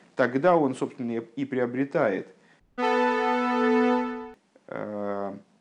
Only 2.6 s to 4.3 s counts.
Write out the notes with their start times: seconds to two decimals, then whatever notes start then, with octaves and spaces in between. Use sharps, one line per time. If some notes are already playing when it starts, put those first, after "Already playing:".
2.78 B3 A4